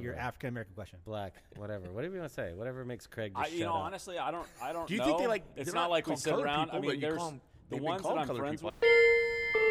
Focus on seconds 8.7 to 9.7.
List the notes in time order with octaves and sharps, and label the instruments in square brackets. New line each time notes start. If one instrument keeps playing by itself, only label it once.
[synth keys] A#4 [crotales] A6 C7 G7
[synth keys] A4 [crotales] D6